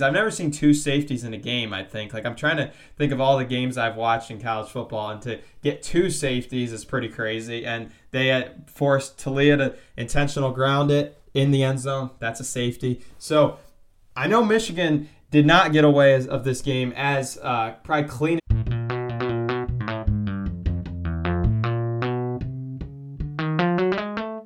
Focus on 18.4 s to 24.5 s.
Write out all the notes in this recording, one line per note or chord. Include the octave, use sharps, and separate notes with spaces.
A2
B2
A#2
B2
A#2
B2
A#2
B2
B2
G#2
A2
G#2
G2
F2
F2
F2
E2
F2
A2
A#2
B2
C3
C#3
D3
D#3
F3
F#3
G3
G#3
A3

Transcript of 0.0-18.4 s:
I've never seen two safeties in a game, I think. Like, I'm trying to think of all the games I've watched in college football, and to get two safeties is pretty crazy. And they had forced Taulia to intentional ground it in the end zone. That's a safety. So I know Michigan did not get away as, of this game as uh, probably clean